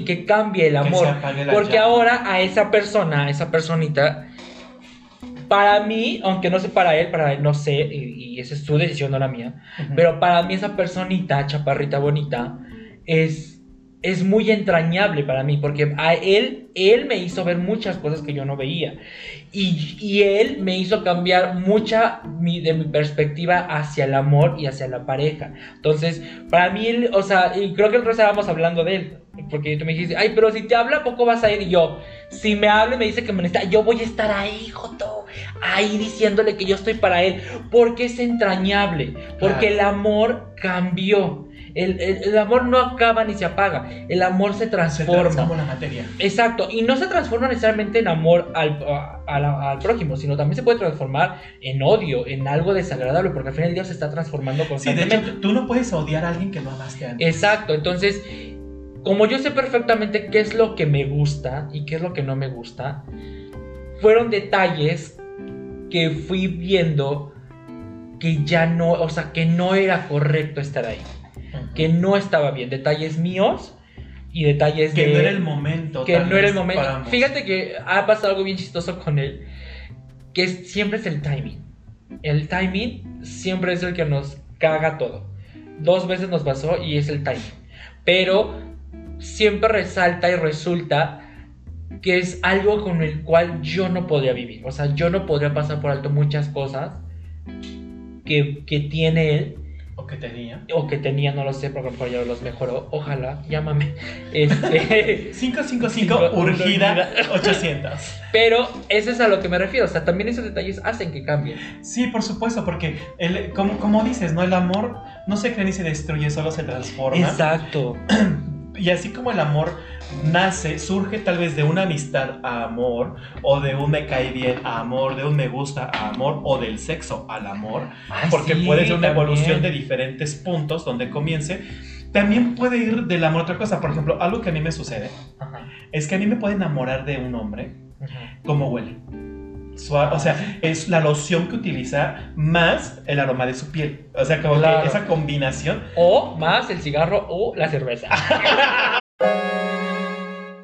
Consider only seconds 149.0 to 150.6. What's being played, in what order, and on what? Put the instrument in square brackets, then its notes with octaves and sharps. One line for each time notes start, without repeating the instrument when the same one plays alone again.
[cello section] F#3 G3 [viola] G#4 C#5 [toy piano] C5 D#5 F#5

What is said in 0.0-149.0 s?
y que cambie el amor. Porque ahora a esa persona, a esa personita, para mí, aunque no sé para él, para él no sé, y, y esa es su decisión, no la mía, pero para mí esa personita, chaparrita bonita, es, es muy entrañable para mí, porque a él, él me hizo ver muchas cosas que yo no veía. Y, y él me hizo cambiar mucha mi- de mi perspectiva hacia el amor y hacia la pareja. Entonces, para mí, él, o sea, y creo que nosotros estábamos hablando de él. Porque tú me dijiste, ay, pero si te habla, ¿a poco vas a ir? Y yo, si me habla y me dice que me necesita, yo voy a estar ahí, Joto, ahí diciéndole que yo estoy para él. Porque es entrañable. Porque el amor cambió. El, el- el amor no acaba ni se apaga. El amor se Se transforma. transforma la materia. Exacto, y no se transforma necesariamente en amor al, a- a la- al prójimo, sino también se puede transformar en odio, en algo desagradable, porque al final el día se está transformando Sí, de constantemente. hecho, tú no puedes odiar a alguien que no amaste antes. Exacto, entonces, como yo sé perfectamente qué es lo que me gusta y qué es lo que no me gusta, fueron detalles que fui viendo que ya no, o sea, que no era correcto estar ahí, Que no estaba bien, detalles míos y detalles Que de... no era el momento. que no era el momento. para ambos. Fíjate que ha pasado algo bien chistoso con él, que es- siempre es el timing. El timing siempre es el que nos caga todo. Dos veces nos pasó y es el timing. Pero siempre resalta y resulta que es algo con el cual yo no podría vivir. O sea, yo no podría pasar por alto muchas cosas que, que tiene él que tenía. o que tenía, no lo sé, porque mejor ya los mejoró. Ojalá, llámame. Este, 555 urgida 800. Pero eso es a lo que me refiero. O sea, también esos detalles hacen que cambien. Sí, por supuesto, porque el, como, como dices, ¿no? El amor no se crea ni se destruye, solo se transforma. Exacto. Y así como el amor nace, surge tal vez de una amistad a amor, o de un me cae bien a amor, de un me gusta a amor, o del sexo al amor, Ay, porque sí, puede ser una también. evolución de diferentes puntos donde comience. También puede ir del amor a otra cosa. Por ejemplo, algo que a mí me sucede Ajá, es que a mí me puede enamorar de un hombre ajá. como huele. O sea, es la loción que utiliza más el aroma de su piel. O sea, como Claro. que esa combinación. O más el cigarro o la cerveza.